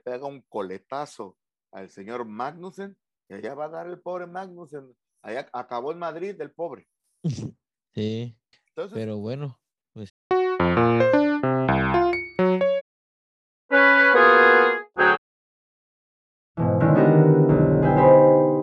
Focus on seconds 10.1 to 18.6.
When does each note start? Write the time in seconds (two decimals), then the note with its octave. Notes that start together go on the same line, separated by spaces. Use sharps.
10.31 F#4
10.60 F2
10.77 A#2
11.00 C5
11.13 D4
11.43 C3
11.68 C2
11.94 F4
12.13 C#7
12.39 F#3
12.61 C#5
13.72 C#4 B4
14.14 A#3 B3 F4 F#4 G#4
14.98 D2 F#3 G#4 G5
16.57 G#2 B2 E3
16.80 D3 D#3 G#3 C#4 E4
16.95 B3 D4 F#4 G4 A#4
17.49 F1 B1
17.82 G#4 B4 E5 G5
17.96 D#4 G4 C5 G#5 B5